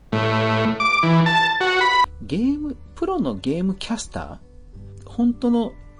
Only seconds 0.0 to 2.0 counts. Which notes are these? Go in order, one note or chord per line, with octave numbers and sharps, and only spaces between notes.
A2
D6
E3
A5
F#4
B5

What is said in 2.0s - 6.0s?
ゲーム、プロのゲームキャスター本当の